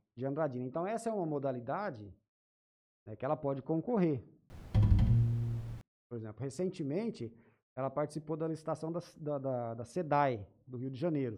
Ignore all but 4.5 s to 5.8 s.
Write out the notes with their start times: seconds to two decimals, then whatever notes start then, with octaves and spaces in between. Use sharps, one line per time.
4.74 G#2
4.82 E3
4.91 G2
4.99 G#2
5.07 A#2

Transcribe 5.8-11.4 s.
Por exemplo, recentemente, ela participou da licitação da, da, da, da SEDAI, do Rio de Janeiro.